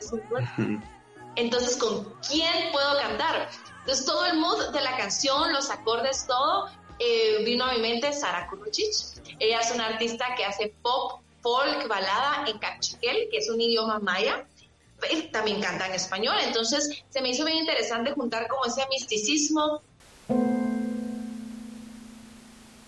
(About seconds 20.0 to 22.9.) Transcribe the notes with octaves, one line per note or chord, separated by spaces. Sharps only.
A3 B3 C5